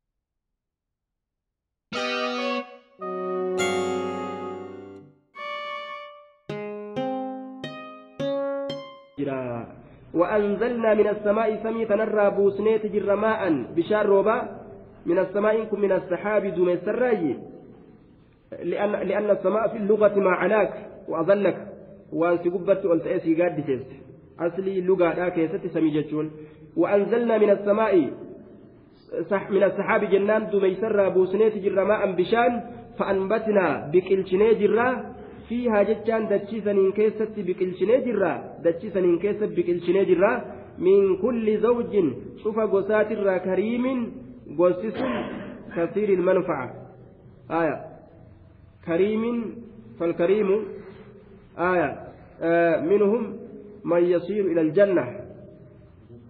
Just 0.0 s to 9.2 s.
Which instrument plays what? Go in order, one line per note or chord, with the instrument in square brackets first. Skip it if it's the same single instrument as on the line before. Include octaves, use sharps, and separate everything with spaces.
[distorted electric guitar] B3 [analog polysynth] G4 D#5 F6
[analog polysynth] C#5
[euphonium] F#3 [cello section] C4 F#4 [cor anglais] D#5
[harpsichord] G2 F5 C#6 [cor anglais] G#4
[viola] D5 C#6
[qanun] G#3
C4
D#5
C#4
C6